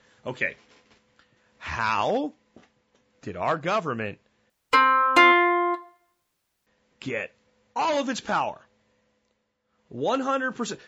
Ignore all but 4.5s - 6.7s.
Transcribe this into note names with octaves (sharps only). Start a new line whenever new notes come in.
C4
F4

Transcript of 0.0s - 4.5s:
Okay. How did our government